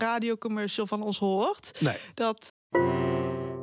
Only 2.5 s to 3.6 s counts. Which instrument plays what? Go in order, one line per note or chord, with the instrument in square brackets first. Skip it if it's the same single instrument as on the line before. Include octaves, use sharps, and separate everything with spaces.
[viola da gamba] F#2 C3 [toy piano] F4 C5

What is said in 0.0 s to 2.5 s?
radiocommercial van ons hoort. Nee. Dat,